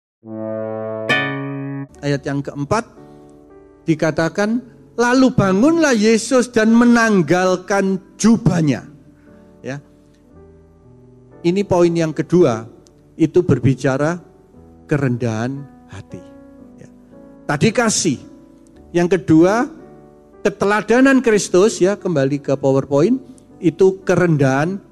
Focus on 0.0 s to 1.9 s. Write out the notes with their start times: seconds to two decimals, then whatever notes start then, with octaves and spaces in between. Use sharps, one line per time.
0.25 A2
1.09 C#3 D5 D#5 F#5